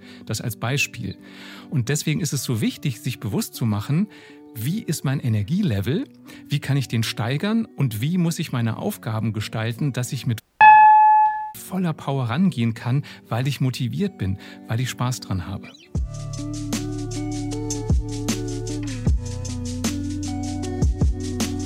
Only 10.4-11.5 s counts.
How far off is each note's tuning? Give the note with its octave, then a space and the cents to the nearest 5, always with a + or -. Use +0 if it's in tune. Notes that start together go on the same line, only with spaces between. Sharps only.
A5 -45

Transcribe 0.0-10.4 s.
Das als Beispiel. Und deswegen ist es so wichtig, sich bewusst zu machen, wie ist mein Energielevel, wie kann ich den steigern und wie muss ich meine Aufgaben gestalten, dass ich mit